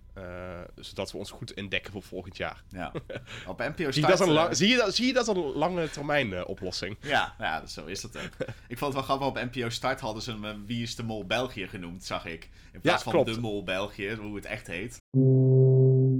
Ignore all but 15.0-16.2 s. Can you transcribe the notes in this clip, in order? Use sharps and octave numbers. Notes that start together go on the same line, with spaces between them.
C3